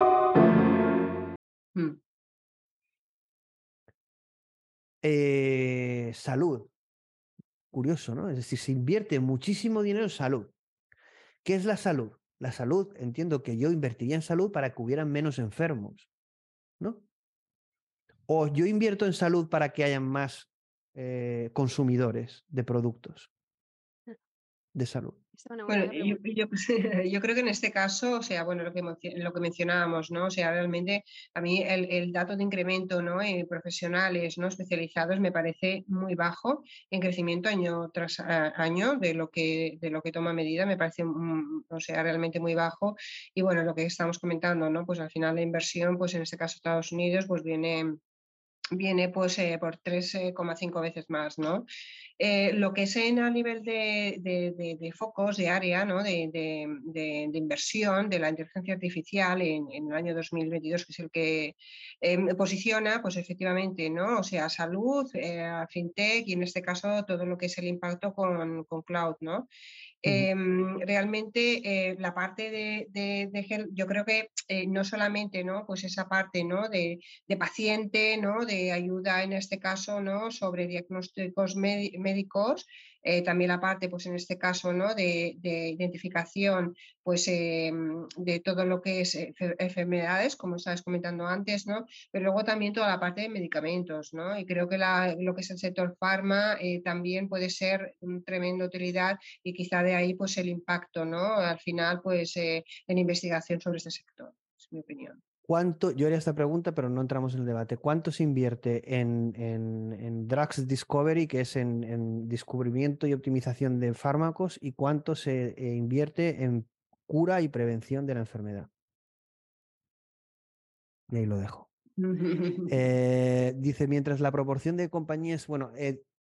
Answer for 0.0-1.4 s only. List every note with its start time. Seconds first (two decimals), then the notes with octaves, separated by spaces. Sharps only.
0.01 F#4 D#5 C6 D6 D#6
0.35 F#2 F3 A3 A#3